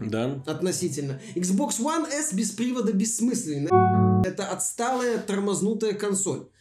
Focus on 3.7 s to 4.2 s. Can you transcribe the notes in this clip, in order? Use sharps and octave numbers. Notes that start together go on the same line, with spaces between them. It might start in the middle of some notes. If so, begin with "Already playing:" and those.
Already playing: G#2 F#3 A3 F#4
G#2 F#3 A3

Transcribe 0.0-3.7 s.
Да. Относительно. Xbox One S без привода бессмысленно.